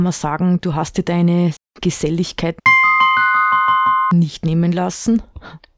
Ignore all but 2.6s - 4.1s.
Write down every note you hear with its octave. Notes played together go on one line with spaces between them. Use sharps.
C6 C7
D#6
C6
F#6
D#6
C6
C6
C6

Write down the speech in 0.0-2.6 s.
man sagen, du hast dir deine Geselligkeit